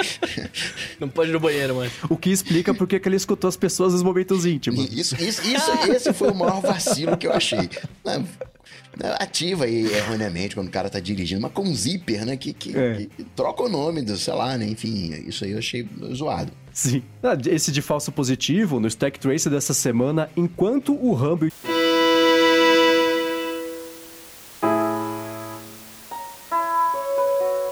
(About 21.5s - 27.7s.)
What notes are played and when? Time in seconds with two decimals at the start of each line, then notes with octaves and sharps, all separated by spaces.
21.67 E4 B4
24.62 A2 E4 G#4
26.11 A#5
26.51 E4
26.94 C#5
27.18 B4
27.40 F#4